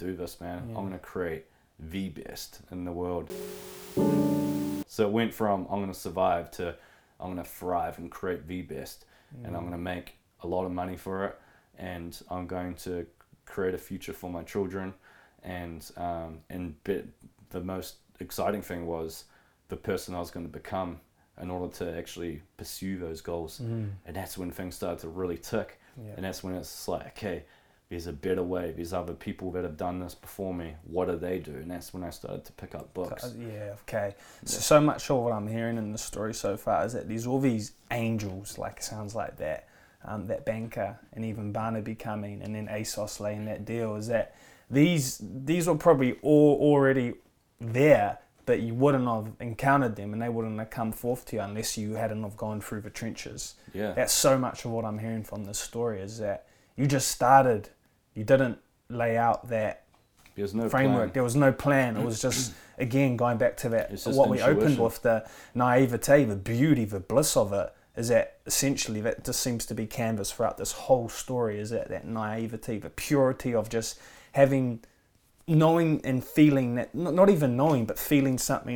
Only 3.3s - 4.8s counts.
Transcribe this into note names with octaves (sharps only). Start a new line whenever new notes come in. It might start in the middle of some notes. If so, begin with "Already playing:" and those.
Already playing: F#3 G#4
F#2 D3 G#3 D4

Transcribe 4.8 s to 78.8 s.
So it went from I'm going to survive to I'm going to thrive and create the best. And I'm going to make a lot of money for it. And I'm going to create a future for my children. And, um, and bit, the most exciting thing was the person I was going to become in order to actually pursue those goals. Mm. And that's when things started to really tick. Yeah. And that's when it's like, okay, there's a better way. There's other people that have done this before me. What do they do? And that's when I started to pick up books. Yeah, okay. So, so much of what I'm hearing in the story so far is that there's all these angels, like sounds like that, um, that banker, and even Barnaby coming, and then ASOS laying that deal. Is that these these were probably all already there, but you wouldn't have encountered them, and they wouldn't have come forth to you unless you hadn't have gone through the trenches. Yeah. That's so much of what I'm hearing from this story is that you just started, you didn't lay out that There's no framework. plan. There was no plan. It was just again going back to that what we opened with the naivete, the beauty, the bliss of it. Is that essentially that just seems to be canvas throughout this whole story? Is that that naivety, the purity of just having, knowing and feeling that not even knowing, but feeling something